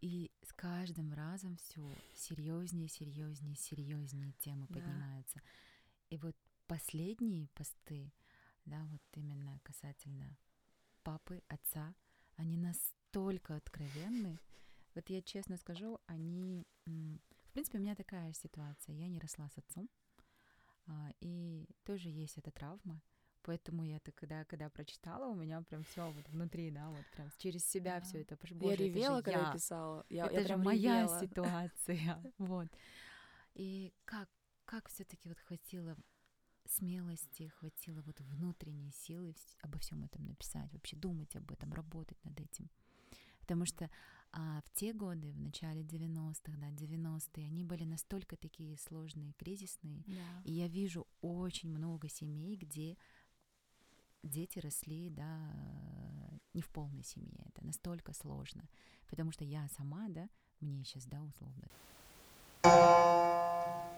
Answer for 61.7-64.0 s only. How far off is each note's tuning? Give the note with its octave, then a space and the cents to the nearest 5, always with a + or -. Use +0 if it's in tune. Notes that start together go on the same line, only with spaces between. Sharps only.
F3 -25 F#5 +30